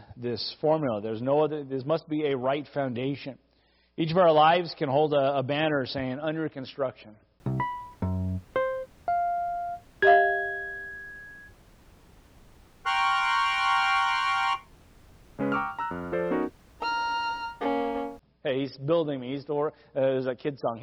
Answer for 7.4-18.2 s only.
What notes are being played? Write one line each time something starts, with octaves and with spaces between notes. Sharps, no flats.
C2
B5
F#2
C5
F5
G4 D#5 F5 G#6
G5 A#5 C6 C#6 F6 F#6
C#3 G#3 C#4 B4
G5 A#5 C#6 D6 E6 F6
A#5 E6 F#6
F2
F3 A4 C5 D5
B3 C#4 D#4 F#4 A#4
A#5 F6
A#3 C#4